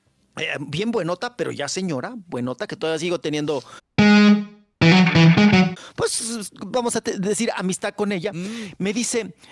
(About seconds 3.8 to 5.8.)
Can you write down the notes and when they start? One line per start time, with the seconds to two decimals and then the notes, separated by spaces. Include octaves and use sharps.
3.99 G#3
4.82 E3
4.91 F#3
5.15 E3
5.38 G#3
5.53 F#3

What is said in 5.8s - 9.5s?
pues vamos a decir, amistad con ella. Me dice,